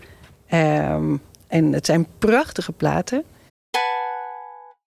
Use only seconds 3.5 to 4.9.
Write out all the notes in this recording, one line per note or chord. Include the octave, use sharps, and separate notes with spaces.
B4 F#5 G#5 A5